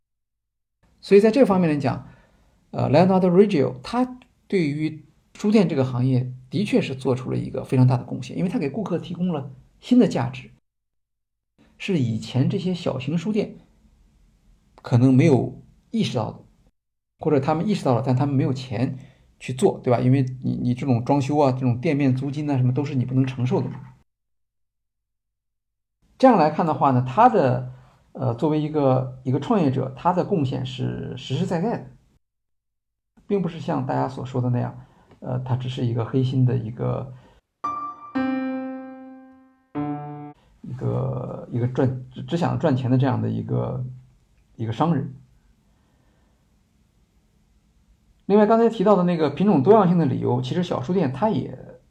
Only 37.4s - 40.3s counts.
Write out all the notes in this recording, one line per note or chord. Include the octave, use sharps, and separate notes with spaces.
D6
C4
D3